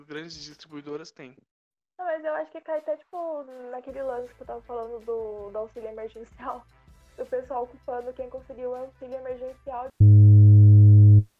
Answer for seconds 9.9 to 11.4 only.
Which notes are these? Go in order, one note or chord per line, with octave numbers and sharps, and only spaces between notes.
G#2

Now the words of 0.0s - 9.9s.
grandes distribuidoras têm. Não, mas eu acho que cai até, tipo, naquele lance que eu tava falando do, do auxílio emergencial. O pessoal culpando quem conseguiu o auxílio emergencial